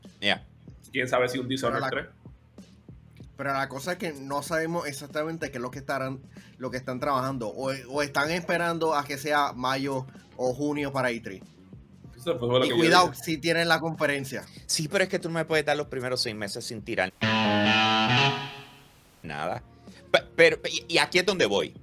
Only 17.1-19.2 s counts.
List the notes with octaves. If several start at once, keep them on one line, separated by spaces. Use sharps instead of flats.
A2
G#2
A2
B2
C#3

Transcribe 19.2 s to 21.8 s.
nada. Pe- Pero, y y aquí es donde voy.